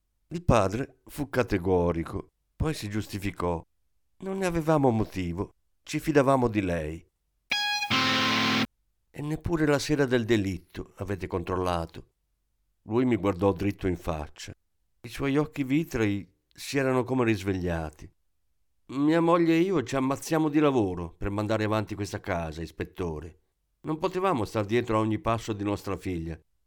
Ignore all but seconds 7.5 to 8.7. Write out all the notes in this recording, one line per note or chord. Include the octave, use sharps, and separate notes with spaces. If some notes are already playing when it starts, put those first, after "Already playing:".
G#5
A2 C4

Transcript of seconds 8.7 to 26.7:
E neppure la sera del delitto avete controllato. Lui mi guardò dritto in faccia. I suoi occhi vitrei si erano come risvegliati. Mia moglie e io ci ammazziamo di lavoro per mandare avanti questa casa, ispettore. Non potevamo star dietro a ogni passo di nostra figlia.